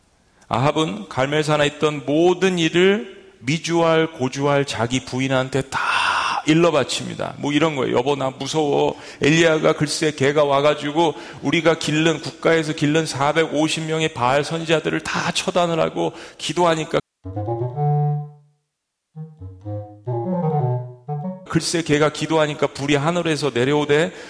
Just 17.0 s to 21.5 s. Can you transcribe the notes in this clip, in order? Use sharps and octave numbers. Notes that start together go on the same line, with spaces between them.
F#2
G#2
A#2
B2
D3
D#3
F#2
G#2
B2
A#2
F#3
F3
D#3
D3
B2
D3
F#3